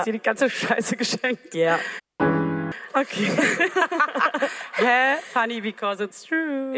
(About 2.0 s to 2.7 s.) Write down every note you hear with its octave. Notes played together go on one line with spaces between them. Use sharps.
G2 E3 G#3 C#4 B4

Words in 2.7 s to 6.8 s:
Okay. Hä? Funny because it's true.